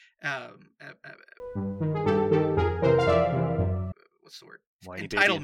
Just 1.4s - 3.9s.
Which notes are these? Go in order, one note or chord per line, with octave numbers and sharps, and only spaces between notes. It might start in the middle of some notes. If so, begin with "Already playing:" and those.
Already playing: B4
G2
D#3
G#4
G2 G4 A4
D#3 G4 A4
F2 G#4 A#4
C3 E3 A#4 C5
F5
F2 D5 E5
C3 E3
F#2